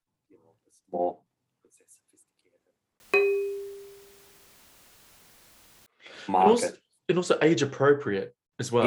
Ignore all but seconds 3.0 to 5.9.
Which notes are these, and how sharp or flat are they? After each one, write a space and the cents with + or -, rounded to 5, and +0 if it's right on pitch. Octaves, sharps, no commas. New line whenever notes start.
G4 +30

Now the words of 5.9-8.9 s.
And also, market. and also age appropriate as well.